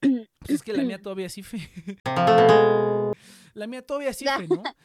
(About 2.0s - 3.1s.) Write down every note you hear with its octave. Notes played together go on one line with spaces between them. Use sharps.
C3
F3
A3
B2
G#3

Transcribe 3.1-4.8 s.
La mía todavía sí fe, ¿no?